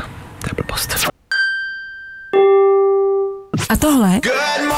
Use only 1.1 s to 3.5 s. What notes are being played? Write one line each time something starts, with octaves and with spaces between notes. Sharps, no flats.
G6
G4